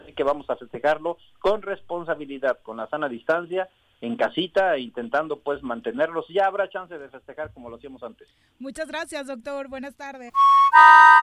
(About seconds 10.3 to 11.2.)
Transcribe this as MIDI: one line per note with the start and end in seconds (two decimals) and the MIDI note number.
10.34 10.67 85
10.74 11.19 82
10.74 11.19 83
10.74 11.19 87
10.74 11.19 91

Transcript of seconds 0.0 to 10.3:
así que vamos a festejarlo con responsabilidad, con la sana distancia, en casita, intentando pues mantenerlos. Ya habrá chance de festejar como lo hacíamos antes. Muchas gracias, doctor. Buenas tardes.